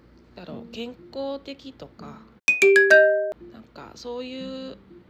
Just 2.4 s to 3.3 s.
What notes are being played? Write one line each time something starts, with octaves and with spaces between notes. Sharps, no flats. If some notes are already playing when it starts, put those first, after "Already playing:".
D#7
G4 D7
G#6
D#5 G6